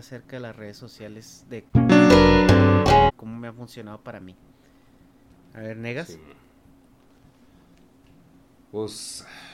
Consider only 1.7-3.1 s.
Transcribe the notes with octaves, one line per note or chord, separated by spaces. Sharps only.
B2 A#3 C#4
F#3 D4
F1 A#4 B4
G2 D3 C4
D#1 G#3 C#4 F#4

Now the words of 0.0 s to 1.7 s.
acerca de las redes sociales, de